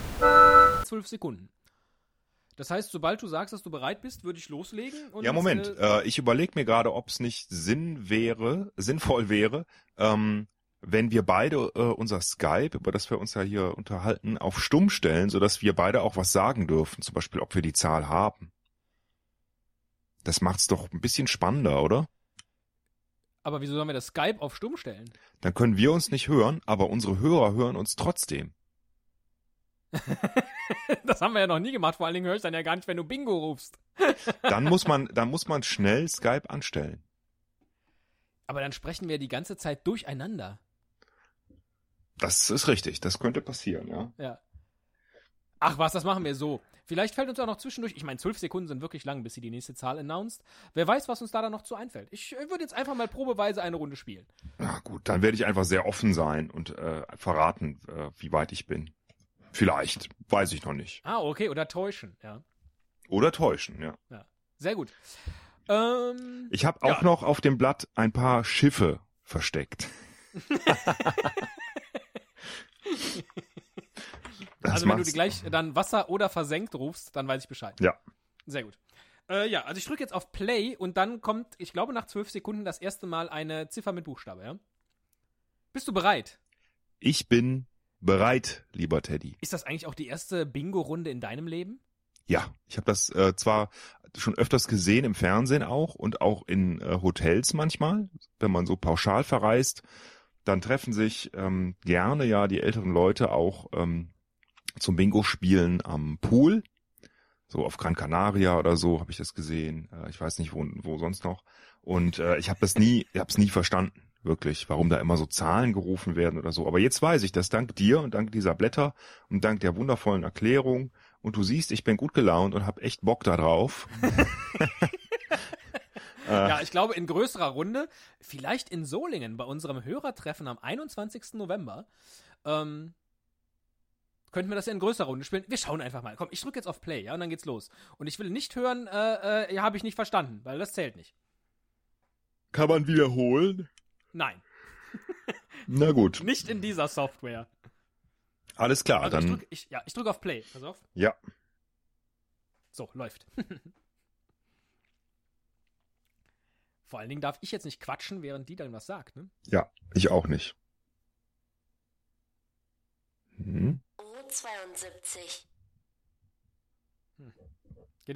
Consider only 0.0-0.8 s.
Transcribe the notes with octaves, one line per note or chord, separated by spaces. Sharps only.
D4 B4 E6